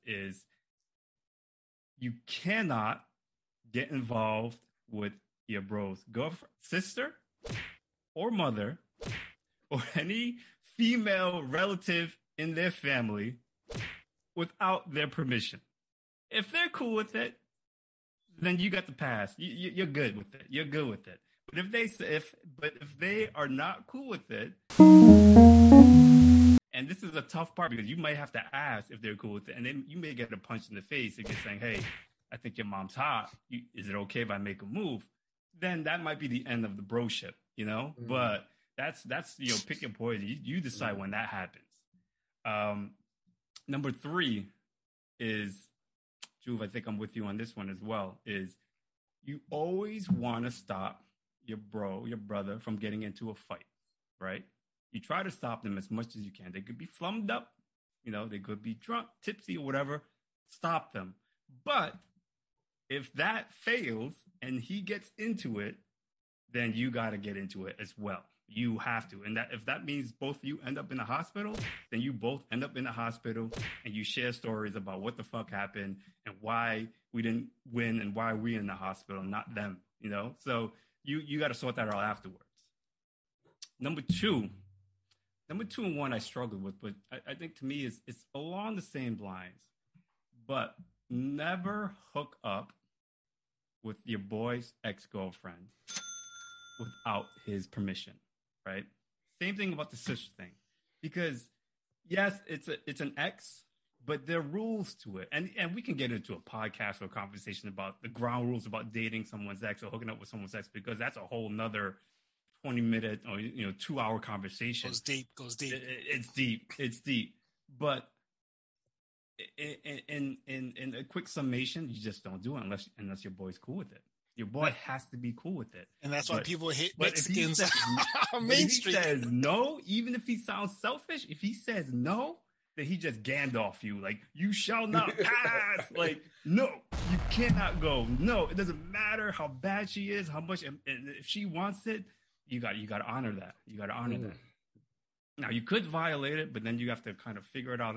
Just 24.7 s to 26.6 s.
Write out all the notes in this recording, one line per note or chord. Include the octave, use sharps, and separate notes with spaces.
F#3 D#4
A#3
E2 G#3
E2 A#3
E2
C#4
B3
D#3
E2